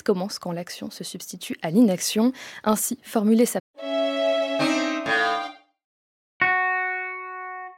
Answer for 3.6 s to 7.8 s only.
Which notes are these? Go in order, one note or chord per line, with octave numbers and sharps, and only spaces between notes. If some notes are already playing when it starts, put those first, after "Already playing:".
C#4 E5
C4 D4 D#4
A2 F5 G5
F#4